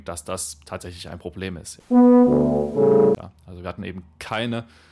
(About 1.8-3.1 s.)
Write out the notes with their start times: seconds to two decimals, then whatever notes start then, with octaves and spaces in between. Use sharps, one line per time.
1.91 B3
2.27 D2
2.73 D2 A2 C#3 G3 A4